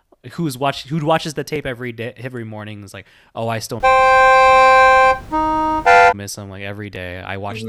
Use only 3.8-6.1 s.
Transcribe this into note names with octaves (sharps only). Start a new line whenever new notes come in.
C5 G5
D#4
B4 F5 G5 A5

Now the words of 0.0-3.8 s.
who's watch who watches the tape every day every morning is like, oh, I still